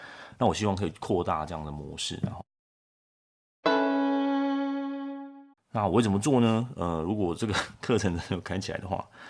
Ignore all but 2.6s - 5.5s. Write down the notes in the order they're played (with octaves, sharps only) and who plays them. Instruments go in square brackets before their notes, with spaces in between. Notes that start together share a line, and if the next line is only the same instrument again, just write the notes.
[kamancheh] C#4 [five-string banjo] A4 B4 E5